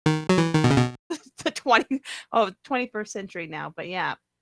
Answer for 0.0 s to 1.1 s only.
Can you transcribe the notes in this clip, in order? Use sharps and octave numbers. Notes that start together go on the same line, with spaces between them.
D#3
F#3
E3
D#3
B2
C#3
B2